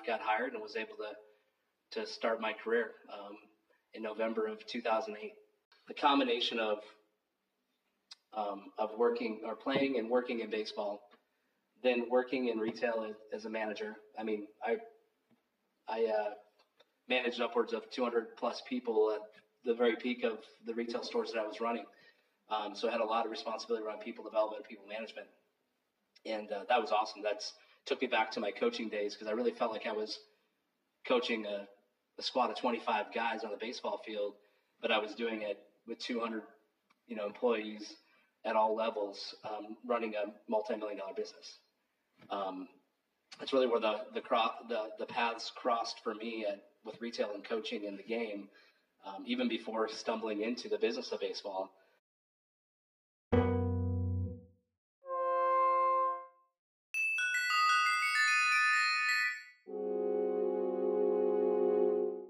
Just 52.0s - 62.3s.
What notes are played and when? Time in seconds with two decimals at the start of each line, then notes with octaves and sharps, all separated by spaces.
53.32 F#2 A#3 B3
55.05 F4 C5
56.94 E7
57.18 F#6
57.34 B6
57.50 D#6
57.69 F#6
57.86 C7
58.02 C#7
58.15 A6
58.28 D#7
58.52 D7
58.73 A#6
59.09 B6
59.69 G3 C4 F4 F#4 G#4